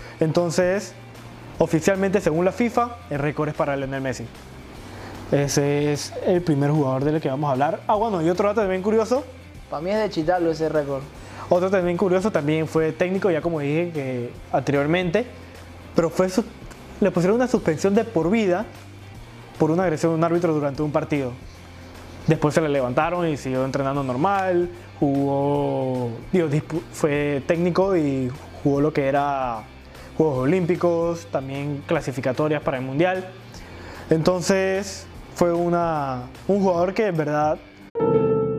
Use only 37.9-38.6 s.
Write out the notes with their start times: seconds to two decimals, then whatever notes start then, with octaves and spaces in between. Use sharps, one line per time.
37.95 A#4
37.99 E2 C3 D#3 G3 A4
38.14 A4
38.30 A4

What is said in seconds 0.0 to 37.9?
Entonces, oficialmente, según la FIFA, el récord es para Lionel Messi. Ese es el primer jugador del que vamos a hablar. Ah, bueno, y otro dato también curioso, Para mí es de Chitalo ese récord. Otro también curioso, también fue técnico, ya como dije que anteriormente, pero fue su- le pusieron una suspensión de por vida por una agresión de un árbitro durante un partido. Después se le levantaron y siguió entrenando normal, jugó, digo, fue técnico y jugó lo que era Juegos Olímpicos, también clasificatorias para el Mundial. Entonces fue una, un jugador que en verdad,